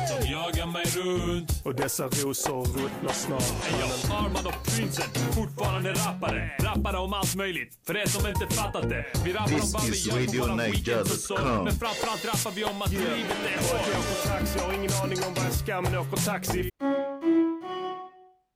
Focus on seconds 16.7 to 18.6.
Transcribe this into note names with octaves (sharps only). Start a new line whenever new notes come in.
C#4
E4
F#4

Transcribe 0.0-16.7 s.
de jagar mig runt. Och dessa rosor ruttnar snart. Är jag Arman och Prinsen, fortfarande rappare. Rappare om allt möjligt, för er som inte fattat det. Vi rappar This om vad vi is gör på våra RadioNiger.com. weekends och så. Men framförallt rappar vi om att livet är Jag hårt. åker taxi, jag har ingen aning om vad en skam men åker taxi.